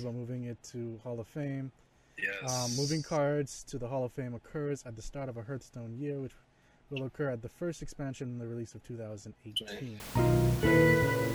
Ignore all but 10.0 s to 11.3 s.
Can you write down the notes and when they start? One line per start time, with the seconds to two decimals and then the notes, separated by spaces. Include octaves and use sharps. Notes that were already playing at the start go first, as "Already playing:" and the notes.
10.15 B1 B2 D#3 F4 D#5 A#5
10.63 D#2 A#2 D#3 E4 A4 B4
11.02 A#2 C#3